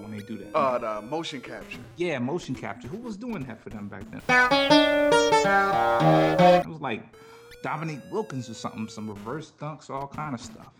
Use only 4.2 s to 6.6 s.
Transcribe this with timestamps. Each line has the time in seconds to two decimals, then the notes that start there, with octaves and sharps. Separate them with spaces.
4.29 B3
4.51 C#4
4.70 D4
5.12 A#4
5.32 A4
5.44 G3
5.73 A#2
6.00 D#2
6.39 F3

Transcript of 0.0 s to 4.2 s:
when they do that? Uh, the motion capture. yeah, motion capture. Who was doing that for them back then?